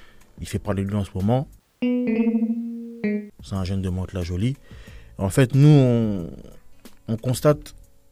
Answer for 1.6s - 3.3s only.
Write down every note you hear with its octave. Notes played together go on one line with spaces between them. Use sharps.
B3
A3
A#3
G#3